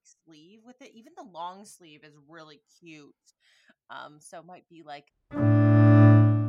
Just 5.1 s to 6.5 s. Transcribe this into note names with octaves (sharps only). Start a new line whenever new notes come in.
A2 D4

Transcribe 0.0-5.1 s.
sleeve with it. Even the long sleeve is really cute. Um, so it might be like